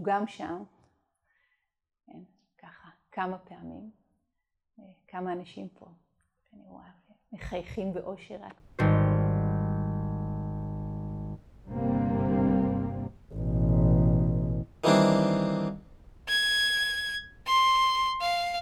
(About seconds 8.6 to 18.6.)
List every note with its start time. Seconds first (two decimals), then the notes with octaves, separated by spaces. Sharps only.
8.79 G#1 G3 C5
11.66 G1 G2 C3 G3 A#3 C4
13.34 A1 B2
14.84 D#3 E3 G3 A#3 C4 D4
16.29 G#6
17.47 C6
18.21 F5